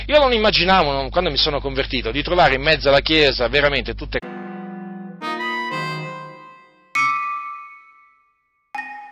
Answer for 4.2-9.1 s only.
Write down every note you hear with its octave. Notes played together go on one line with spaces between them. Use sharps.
F3 G3 B3
A#3 D#4 F4
B5
D#3 F#3 G#3 C5
D6 E6 B6 C#7 D#7
G#5 A#6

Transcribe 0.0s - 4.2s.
Io non immaginavo, quando mi sono convertito, di trovare in mezzo alla Chiesa veramente tutte